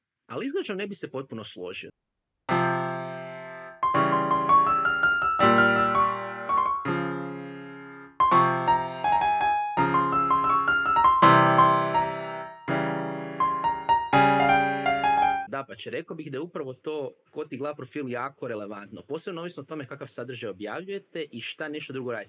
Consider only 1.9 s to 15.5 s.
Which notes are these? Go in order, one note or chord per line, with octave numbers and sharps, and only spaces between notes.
C3 F3
C6
C#3 E3 G3 C#6
C6
C6
C#6
E6
F6
F6
E6
A#2 G3 E6
F6
E6
C#6
C#6
C6
C#6
C#3 F3
C6
C3 F3 C#6
A#5
G#5
A#5
G#5
G#5
C#3 F3 A#5
C6
E6
C6
E6
C#6
F6
E6
A#5
C6
C3 E3 G3 C6
C6
A#5
C#3 E3 G3
C6
A#5
A#5
C#3 G3 G#5
F5
G5
F5
G#5
G#5
G5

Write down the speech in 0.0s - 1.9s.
Ali izgledno ne bi se potpuno složio.